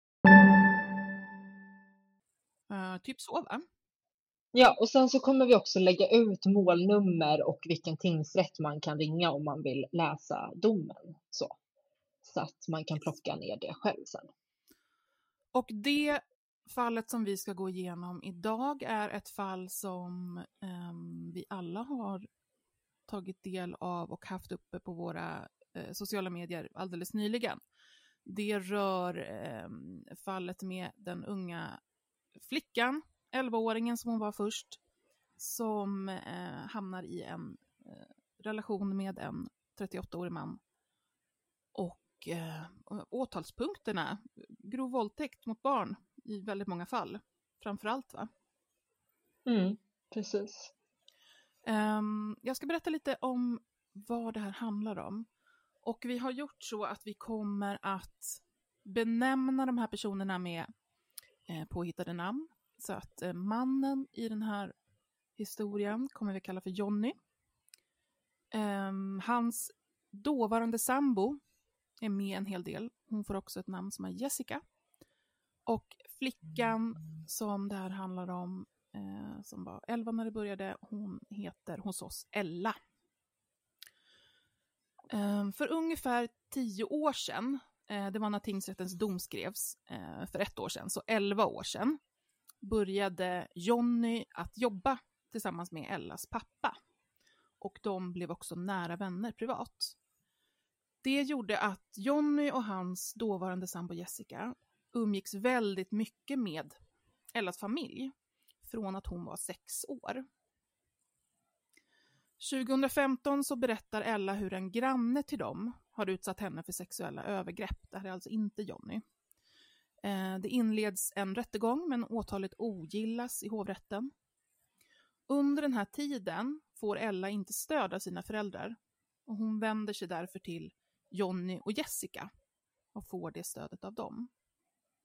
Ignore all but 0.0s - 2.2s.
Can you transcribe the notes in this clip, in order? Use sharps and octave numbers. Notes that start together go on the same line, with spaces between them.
G3 A5 A6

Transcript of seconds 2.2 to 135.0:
Uh, typ så, va? Ja, och sen så kommer vi också lägga ut målnummer och vilken tingsrätt man kan ringa om man vill läsa domen. Så, så att man kan plocka ner det själv sen. Och det fallet som vi ska gå igenom idag är ett fall som eh, vi alla har tagit del av och haft uppe på våra eh, sociala medier alldeles nyligen. Det rör eh, fallet med den unga flickan, 11-åringen som hon var först, som eh, hamnar i en eh, relation med en 38-årig man. Och eh, åtalspunkterna, grov våldtäkt mot barn i väldigt många fall, framför allt va? Mm, precis. Um, jag ska berätta lite om vad det här handlar om. Och vi har gjort så att vi kommer att benämna de här personerna med eh, påhittade namn. Så att eh, mannen i den här historien kommer vi kalla för Jonny. Um, hans dåvarande sambo är med en hel del. Hon får också ett namn som är Jessica. Och flickan som det här handlar om eh, som var 11 när det började. Hon heter hos oss Ella. Eh, för ungefär 10 år sedan, eh, det var när tingsrättens dom skrevs eh, för ett år sedan, så 11 år sedan, började Jonny att jobba tillsammans med Ellas pappa. Och de blev också nära vänner privat. Det gjorde att Jonny och hans dåvarande sambo Jessica umgicks väldigt mycket med Ellas familj från att hon var sex år. 2015 så berättar Ella hur en granne till dem har utsatt henne för sexuella övergrepp. Det här är alltså inte Jonny. Eh, det inleds en rättegång men åtalet ogillas i hovrätten. Under den här tiden får Ella inte stöd av sina föräldrar och hon vänder sig därför till Jonny och Jessica och får det stödet av dem.